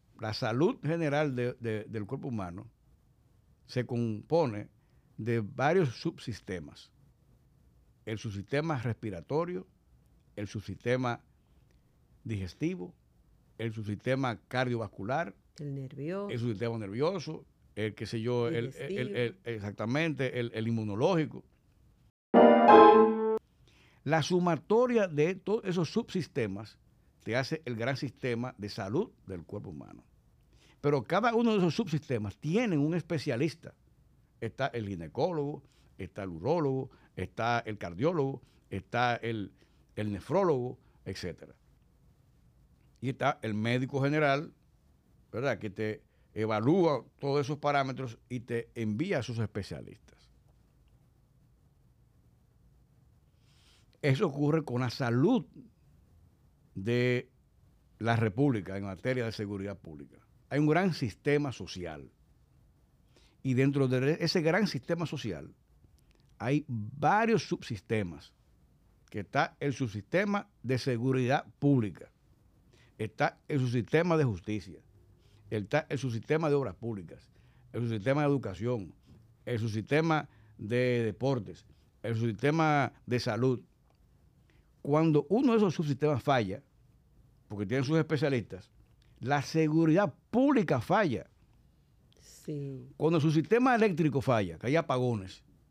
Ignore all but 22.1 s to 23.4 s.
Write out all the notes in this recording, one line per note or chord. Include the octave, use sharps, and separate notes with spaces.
G3 A#3 B3 D#4 D5 F5
E4 G#4 A4 C5 G#5
A3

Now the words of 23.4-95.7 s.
La sumatoria de todos esos subsistemas te hace el gran sistema de salud del cuerpo humano. Pero cada uno de esos subsistemas tiene un especialista. Está el ginecólogo, está el urólogo, está el cardiólogo, está el, el nefrólogo, etc. Y está el médico general, ¿verdad? Que te evalúa todos esos parámetros y te envía a sus especialistas. Eso ocurre con la salud de la República en materia de seguridad pública. Hay un gran sistema social. Y dentro de ese gran sistema social hay varios subsistemas. Que está el subsistema de seguridad pública. Está el subsistema de justicia el, el subsistema de obras públicas, el subsistema de educación, el subsistema de deportes, el subsistema de salud. Cuando uno de esos subsistemas falla, porque tienen sus especialistas, la seguridad pública falla. Cuando su sistema eléctrico falla, que hay apagones,